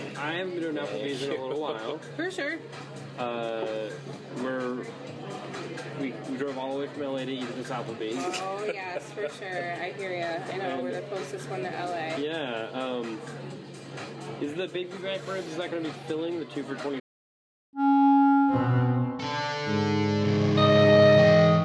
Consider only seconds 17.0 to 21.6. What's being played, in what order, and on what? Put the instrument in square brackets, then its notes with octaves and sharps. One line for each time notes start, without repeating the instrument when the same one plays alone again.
[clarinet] C#4
[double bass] B2 C4
[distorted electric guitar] D3 A4
[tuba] G#2
[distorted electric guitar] E2 C#3
[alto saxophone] D#5
[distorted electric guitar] E3 G5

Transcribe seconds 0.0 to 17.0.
I haven't been doing Applebee's in a little while. For sure. Uh, we're. We, we drove all the way from LA to eat at this Applebee's. Oh yes, for sure. I hear ya. I know we're the closest one to LA. Yeah. Um, is the baby back ribs is that going to be filling the two for twenty